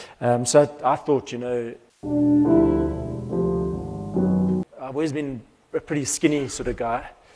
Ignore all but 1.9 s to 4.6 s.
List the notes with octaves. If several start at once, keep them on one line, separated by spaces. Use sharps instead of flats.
E1 D4
D2 C3 F3 E4
E1
D2 C3 F3
G#1
F#2 D#3 F#3 B3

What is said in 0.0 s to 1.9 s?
Um, so I, I thought, you know,